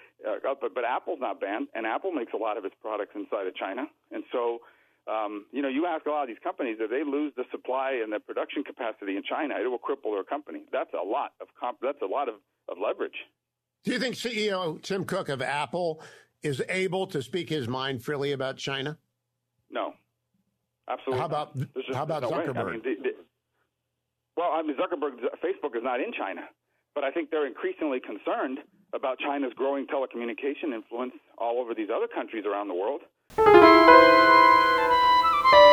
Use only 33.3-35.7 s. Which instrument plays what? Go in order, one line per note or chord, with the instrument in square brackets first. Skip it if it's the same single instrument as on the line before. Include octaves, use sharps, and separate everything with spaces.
[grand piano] A4
G#4
F4
[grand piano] E4 [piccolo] C6
[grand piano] B4
C5
[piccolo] A5
B5
E6
D6
C6
[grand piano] D5 [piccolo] B5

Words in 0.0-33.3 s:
uh, but, but Apple's not banned, and Apple makes a lot of its products inside of China. And so, um, you know, you ask a lot of these companies if they lose the supply and the production capacity in China, it will cripple their company. That's a lot of comp- that's a lot of, of leverage. Do you think CEO Tim Cook of Apple is able to speak his mind freely about China? No, absolutely. How about how about no Zuckerberg? I mean, the, the, well, I mean, Zuckerberg, Facebook is not in China, but I think they're increasingly concerned about China's growing telecommunication influence all over these other countries around the world.